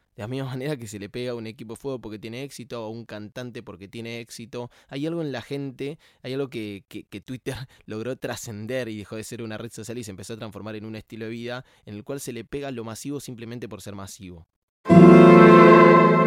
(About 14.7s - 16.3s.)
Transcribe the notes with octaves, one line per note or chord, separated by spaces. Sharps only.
E3 F#3 A3 B3 F4 C5